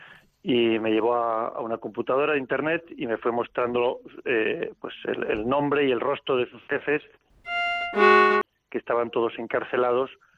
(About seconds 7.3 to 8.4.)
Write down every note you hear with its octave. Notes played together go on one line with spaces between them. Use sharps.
F5
G#3 F#4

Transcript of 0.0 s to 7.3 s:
Y me llevó a, una computadora de internet y me fue mostrando eh, pues el, el nombre y el rostro de sus jefes